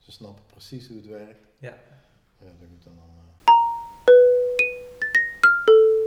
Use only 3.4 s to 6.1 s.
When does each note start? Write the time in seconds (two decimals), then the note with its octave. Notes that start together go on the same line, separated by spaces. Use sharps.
3.48 A#5
4.08 B4
4.59 D#7
5.02 A6
5.15 A#6
5.44 F6
5.68 A4